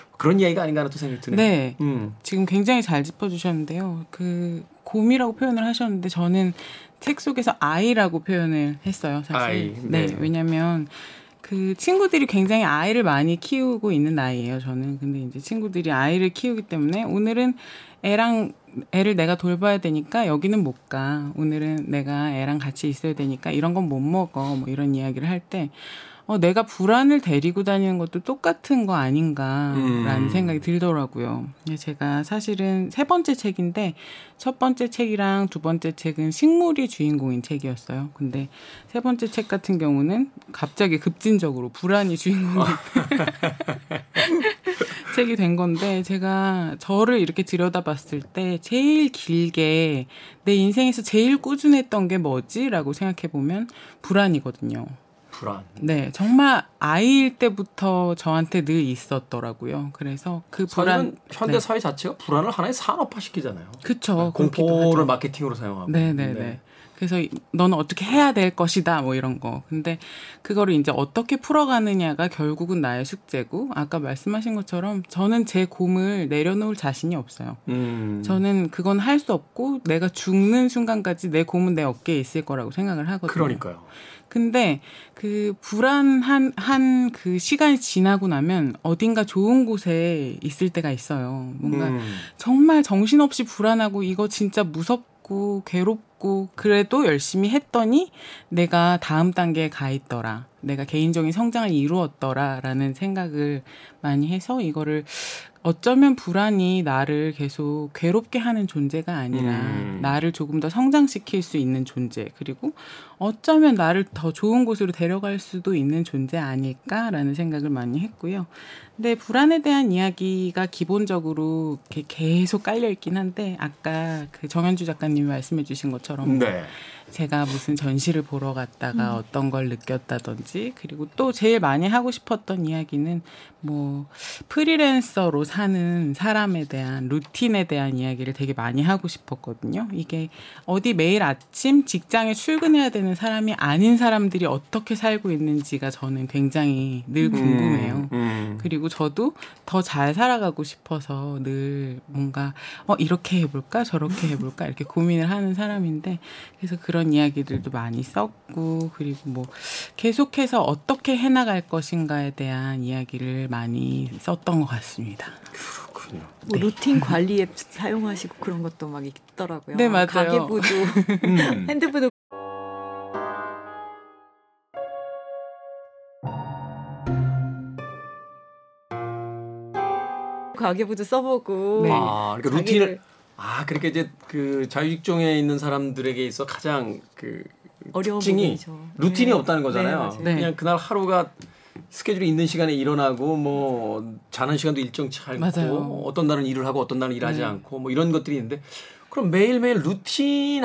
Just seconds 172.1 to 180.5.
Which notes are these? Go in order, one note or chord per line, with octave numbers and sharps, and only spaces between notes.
G2 C#4
G#3 D#4 E4 G4
G#4
C#5 F5
F#1 D2 A#5
C3 F4
D5
A#2
B3 C4 G4 G#4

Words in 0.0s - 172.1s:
그런 이야기가 아닌가 하는 또 생각이 드네요. 네. 음. 지금 굉장히 잘 짚어주셨는데요. 그 곰이라고 표현을 하셨는데 저는 책 속에서 아이라고 표현을 했어요. 사실. 아이, 네. 네. 왜냐하면 그 친구들이 굉장히 아이를 많이 키우고 있는 나이예요. 저는 근데 이제 친구들이 아이를 키우기 때문에 오늘은 애랑 애를 내가 돌봐야 되니까 여기는 못 가. 오늘은 내가 애랑 같이 있어야 되니까 이런 건못 먹어. 뭐 이런 이야기를 할 때. 어, 내가 불안을 데리고 다니는 것도 똑같은 거 아닌가라는 음. 생각이 들더라고요. 제가 사실은 세 번째 책인데 첫 번째 책이랑 두 번째 책은 식물이 주인공인 책이었어요. 근데 세 번째 책 같은 경우는 갑자기 급진적으로 불안이 주인공인 책이 된 건데 제가 저를 이렇게 들여다봤을 때 제일 길게 내 인생에서 제일 꾸준했던 게 뭐지라고 생각해 보면 불안이거든요. 불안. 네, 정말 아이일 때부터 저한테 늘 있었더라고요. 그래서 그 불안 현대 사회 자체가 불안을 하나의 산업화 시키잖아요. 그렇기도 공포를. 마케팅으로 사용하고. 네, 네, 네. 그래서 이- 너는 어떻게 해야 될 것이다, 뭐 이런 거. 근데 그거를 이제 어떻게 풀어가느냐가 결국은 나의 숙제고, 아까 말씀하신 것처럼 저는 제 곰을 내려놓을 자신이 없어요. 음. 저는 그건 할수 없고, 내가 죽는 순간까지 내 곰은 내 어깨에 있을 거라고 생각을 하거든요. 그러니까요. 근데 그 불안한 한그 시간이 지나고 나면 어딘가 좋은 곳에 있을 때가 있어요. 뭔가 음. 정말 정신없이 불안하고 이거 진짜 무섭 고 괴롭고 그래도 열심히 했더니 내가 다음 단계에 가 있더라. 내가 개인적인 성장을 이루었더라라는 생각을 많이 해서 이거를 어쩌면 불안이 나를 계속 괴롭게 하는 존재가 아니라 음. 나를 조금 더 성장시킬 수 있는 존재 그리고 어쩌면 나를 더 좋은 곳으로 데려갈 수도 있는 존재 아닐까라는 생각을 많이 했고요. 근데 불안에 대한 이야기가 기본적으로 이렇게 계속 깔려 있긴 한데 아까 그 정현주 작가님이 말씀해 주신 것처럼 네. 제가 무슨 전시를 보러 갔다가 어떤 걸 느꼈다든지 그리고 또 제일 많이 하고 싶었던 이야기는 뭐 프리랜서로 사는 사람에 대한 루틴에 대한 이야기를 되게 많이 하고 싶었거든요. 이게 어디 매일 아침 직장에 출근해야 되는 사람이 아닌 사람들이 어떻게 살고 있는지가 저는 굉장히 늘 궁금해요. 음. 그리고 저도 더잘 살아가고 싶어서 늘 뭔가 어 이렇게 해볼까 저렇게 해볼까 이렇게 고민을 하는 사람인데 그래서 그런 이야기들도 많이 썼고 그리고 뭐 계속해서 어떻게 해나갈 것인가에 대한 이야기를 많이 썼던 것 같습니다. 그렇군요. 뭐 루틴 관리 앱 사용하시고 그런 것도 막 있더라고요. 네, 맞아요. 가계부도 음. 핸드부도